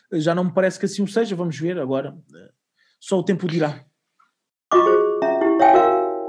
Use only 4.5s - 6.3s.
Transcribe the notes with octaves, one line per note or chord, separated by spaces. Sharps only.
F4 F#4 D#5 C#6 D6
G#4 C5
C#4 E5 A#5
E4 G4
C#5 E5 F5 G5 G#5
F#4 A#4 F5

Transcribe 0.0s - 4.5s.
já não me parece que assim o seja. Vamos ver agora. Só o tempo dirá.